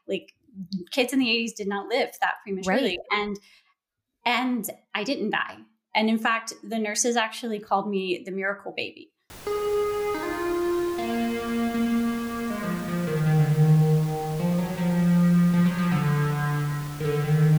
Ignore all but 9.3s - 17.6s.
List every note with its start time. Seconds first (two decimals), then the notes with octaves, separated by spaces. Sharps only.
9.47 G#4
10.14 D#4
10.23 F4
10.98 A#3
11.74 A#3
12.50 G#3
12.63 F3
12.88 F3
13.07 D#3
13.26 D#3
13.39 D3
13.51 D#3
14.40 F3
14.58 F#3
14.77 F3
15.53 F3
15.66 F#3
15.78 F3
15.92 D3
17.00 D#3
17.05 D3
17.24 D#3